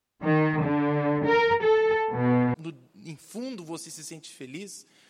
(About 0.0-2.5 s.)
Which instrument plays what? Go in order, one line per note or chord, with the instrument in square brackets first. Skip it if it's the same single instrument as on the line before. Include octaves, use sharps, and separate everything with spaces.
[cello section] D#3
D3
A#4
A4
B2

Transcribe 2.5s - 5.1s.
no, em fundo você se sente feliz,